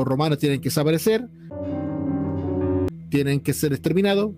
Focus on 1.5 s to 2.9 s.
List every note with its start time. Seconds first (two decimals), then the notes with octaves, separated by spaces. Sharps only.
1.51 F#2 D4
1.69 D#3 G3 C4
1.88 F#2
2.06 D#3 G3 C4
2.24 F#2
2.43 D3 F#3
2.61 F#2